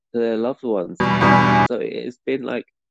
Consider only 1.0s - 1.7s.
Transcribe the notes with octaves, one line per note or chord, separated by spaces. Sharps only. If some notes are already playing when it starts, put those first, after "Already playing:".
Already playing: E2 B2 G3
E2 B2 G3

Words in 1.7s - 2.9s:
So it's been like